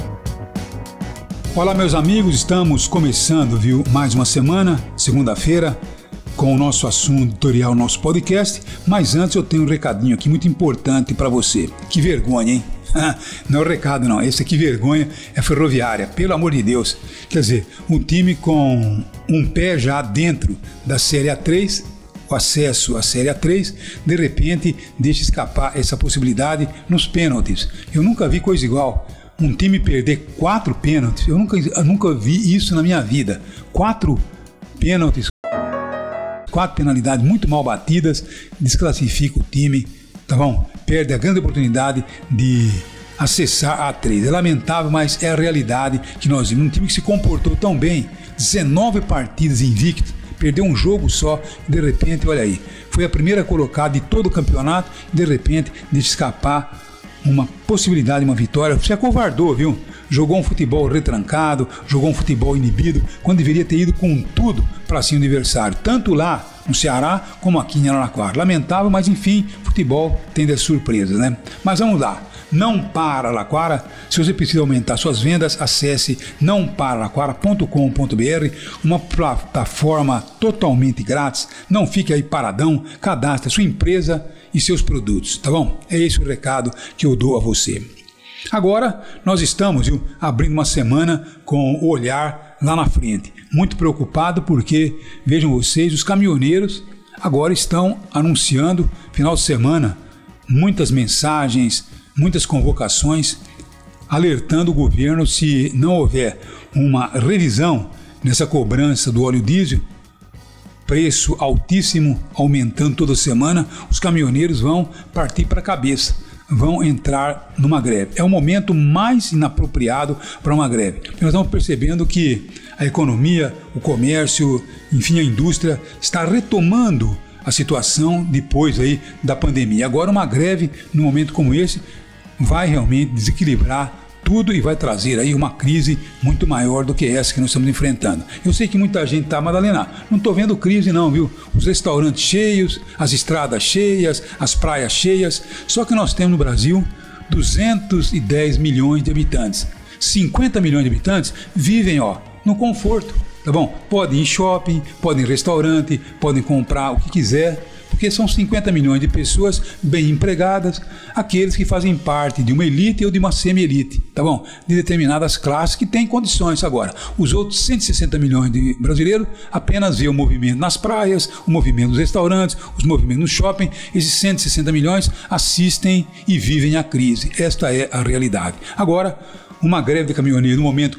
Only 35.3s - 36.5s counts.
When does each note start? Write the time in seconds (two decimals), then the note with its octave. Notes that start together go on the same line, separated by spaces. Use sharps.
35.44 E5
35.52 E1 E2 B2 D#5
35.73 C#5
35.92 D#5
36.12 E5